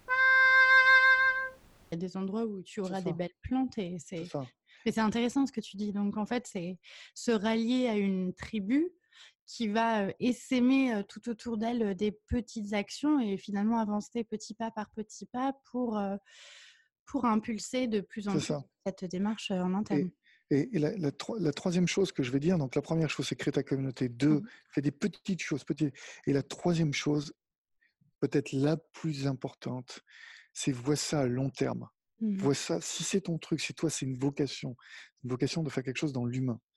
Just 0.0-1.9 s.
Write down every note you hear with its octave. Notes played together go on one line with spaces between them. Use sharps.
C5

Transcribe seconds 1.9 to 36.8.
a des endroits où tu auras des belles plantes. Et c'est. Mais c'est intéressant ce que tu dis. Donc en fait, c'est se rallier à une tribu qui va essaimer tout autour d'elle des petites actions et finalement avancer petit pas par petit pas pour, pour impulser de plus en plus cette démarche en interne. Et, et, la, troisième chose que je vais dire, donc la première chose, c'est créer ta communauté. Deux, mmh. fais des petites choses. Petites. Et la troisième chose, peut-être la plus importante, c'est vois ça à long terme. Mmh. Vois ça, si c'est ton truc, si toi c'est une vocation, une vocation de faire quelque chose dans l'humain,